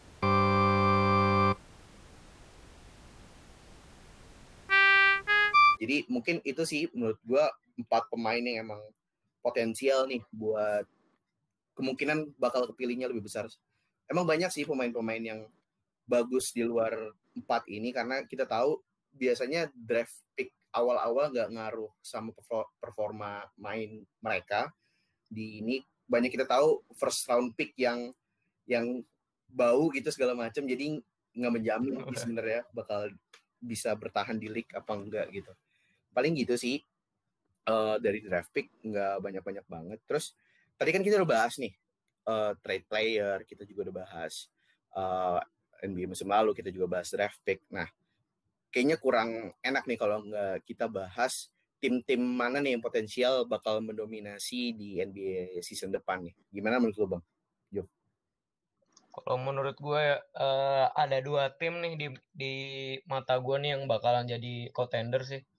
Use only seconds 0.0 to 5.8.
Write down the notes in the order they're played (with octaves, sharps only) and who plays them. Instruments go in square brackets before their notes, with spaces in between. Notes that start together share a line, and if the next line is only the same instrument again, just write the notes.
[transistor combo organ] G2 C5 D6
[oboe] G4
G#4
D6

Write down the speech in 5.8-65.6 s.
Jadi mungkin itu sih menurut gua empat pemain yang emang potensial nih buat kemungkinan bakal kepilihnya lebih besar. Emang banyak sih pemain-pemain yang bagus di luar empat ini karena kita tahu biasanya draft pick awal-awal nggak ngaruh sama perfor- performa main mereka di ini. Banyak kita tahu first round pick yang yang bau gitu segala macam jadi nggak menjamin sebenarnya bakal bisa bertahan di league apa enggak gitu. Paling gitu sih eh, dari draft pick nggak banyak-banyak banget. Terus tadi kan kita udah bahas nih eh, trade player kita juga udah bahas eh, NBA musim lalu kita juga bahas draft pick. Nah kayaknya kurang enak nih kalau nggak kita bahas tim-tim mana nih yang potensial bakal mendominasi di NBA season depan nih. Gimana menurut lo bang? Kalau menurut gue eh, ada dua tim nih di di mata gue nih yang bakalan jadi contender sih.